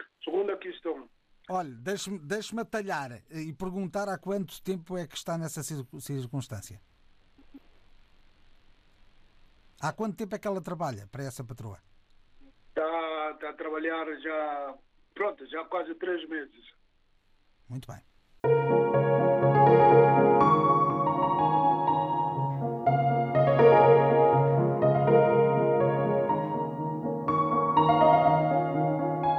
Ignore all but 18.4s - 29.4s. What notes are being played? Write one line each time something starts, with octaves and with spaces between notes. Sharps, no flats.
C#3 A#4
F3 G#3 C#4 F4
C#3 C#5
F3 G#3 C#4 F4
C#3 C#5
G#4
F3 G#3 C#4 F4 A#4
G#4
C#3 A#4
F3 G#3 C#4 F4
D#3 C#6
C#4 F4
D#3 C#6
A#5
C#4 F4
A#5
D#3 G#5
C#4 F4
D#3 A#5
C#4 F4
C#3
A#3 F4
C#3 F5
A#3 F4
C#3 D#5
C#5
A#3 F4 A#4
G#4
C#3 A#4
A#3 F4
C#3
F3 G#3 F4
C#3 D#5
F5
F3 G#3 F4 A#4
C#3
F3 G#3 F4
C#3 C#5
F3 G#3 F4
D#3 A#5
A#3 C#4
D#3
A#3 C#4
D#3 C#6
A#3 C#4
D#3 A#5
F5
A#3 C#4 D#5
F5
D#3 F5
C#4 F4
D#3
C#4 F4
G#5